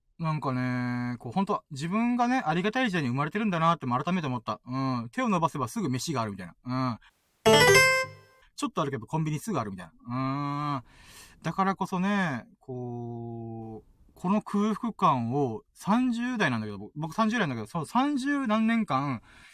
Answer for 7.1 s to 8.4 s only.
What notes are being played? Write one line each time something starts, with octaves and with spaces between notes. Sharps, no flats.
A3
D4
B4
G4
C5